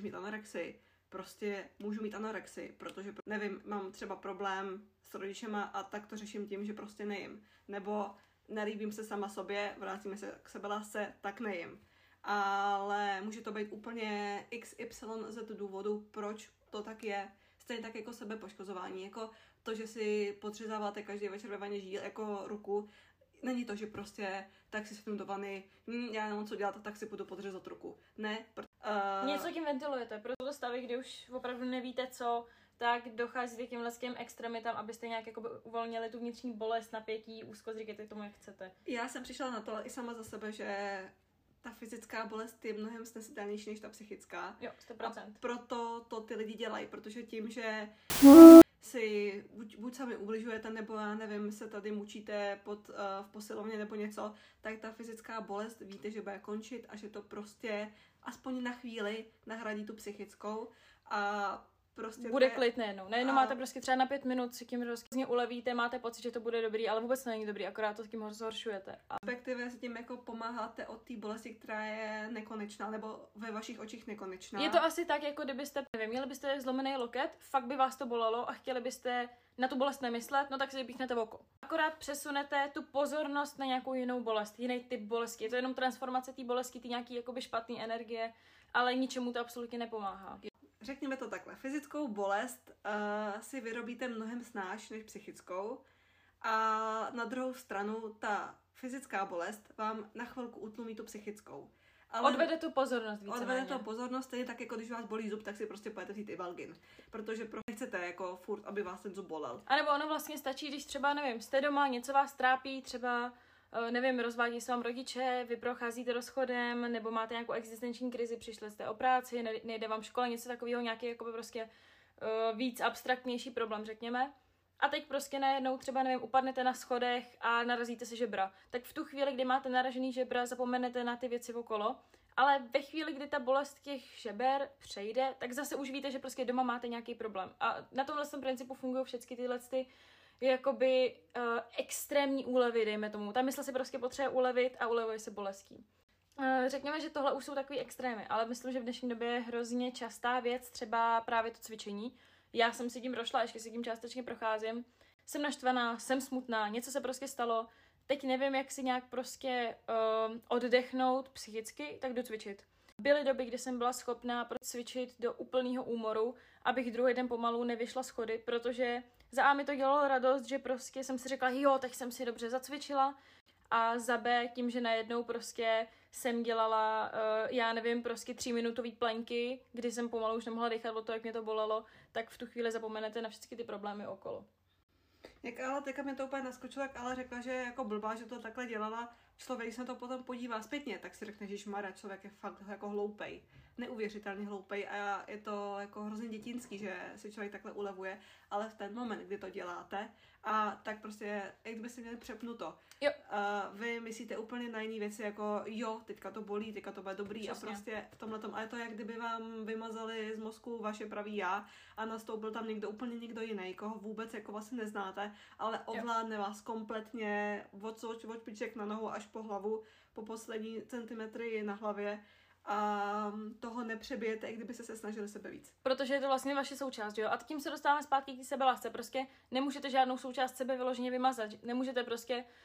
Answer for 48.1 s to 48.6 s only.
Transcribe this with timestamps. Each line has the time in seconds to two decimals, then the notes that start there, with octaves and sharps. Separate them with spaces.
48.22 C#4
48.34 E4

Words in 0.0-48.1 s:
mít anorexii. prostě můžu mít anorexii, protože, nevím, mám třeba problém s rodičema a tak to řeším tím, že prostě nejím. Nebo nelíbím se sama sobě, vrátíme se k sebelásce, tak nejím. Ale může to být úplně XY z důvodu, proč to tak je. Stejně tak jako sebepoškozování, jako to, že si podřezáváte každý večer ve vaně žíl, jako ruku, není to, že prostě tak si svým do vany, hm, já nemám co dělat, tak si půjdu podřezat ruku. Ne. Pr- uh... Něco tím ventilujete, proto stavy, kdy už opravdu nevíte co, tak dochází k těmhle těm extremitám, abyste nějak jakoby uvolnili tu vnitřní bolest, napětí, úzkost, říkejte tomu, jak chcete. Já jsem přišla na to i sama za sebe, že ta fyzická bolest je mnohem snesitelnější než ta psychická. Jo, 100%. A proto to ty lidi dělají, protože tím, že